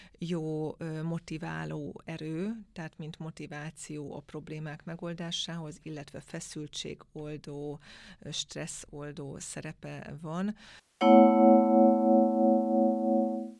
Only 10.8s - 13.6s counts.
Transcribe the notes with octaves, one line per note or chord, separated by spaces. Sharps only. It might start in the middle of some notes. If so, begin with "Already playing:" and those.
A3 B3 E4 C#5 F#5